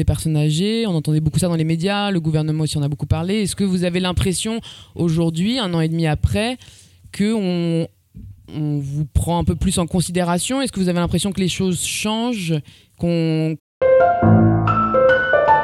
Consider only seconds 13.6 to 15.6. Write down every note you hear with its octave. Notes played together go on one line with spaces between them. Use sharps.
C5
F5
A1
E6
C5
F#6
D5
A5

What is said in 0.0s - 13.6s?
des personnes âgées, on entendait beaucoup ça dans les médias, le gouvernement aussi en a beaucoup parlé. Est-ce que vous avez l'impression aujourd'hui, un an et demi après, que on, on vous prend un peu plus en considération? Est-ce que vous avez l'impression que les choses changent qu'on,